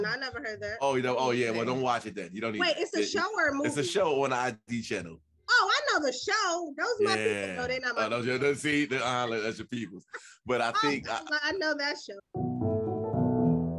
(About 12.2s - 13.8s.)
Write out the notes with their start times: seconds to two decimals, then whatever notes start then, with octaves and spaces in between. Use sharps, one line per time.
12.34 B1 F#4
12.61 A2
12.87 A2 F#4
13.04 A4
13.13 B1
13.22 A4
13.38 E2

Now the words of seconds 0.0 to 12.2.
I never heard that. Oh, you know, oh yeah. Well, don't watch it then. You don't need. Wait, it's a it- show or a movie? It's a show on the ID channel. Oh, I know the show. Those my people. No, they're not my Oh, those, people. those, see, the, uh, like, that's your people's. But I Oh, think, I, I, I know that show.